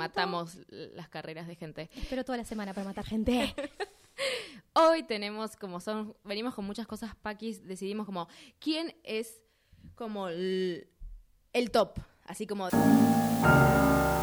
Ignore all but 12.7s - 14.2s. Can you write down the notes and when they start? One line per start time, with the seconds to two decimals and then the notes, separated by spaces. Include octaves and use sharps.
12.72 A1 A#3 G#6
13.43 E1 C#2 F6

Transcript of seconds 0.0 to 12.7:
tanto. matamos las carreras de gente. Espero toda la semana para matar gente. Hoy tenemos, como son, venimos con muchas cosas paquis, decidimos como, ¿quién es como el, el top, así como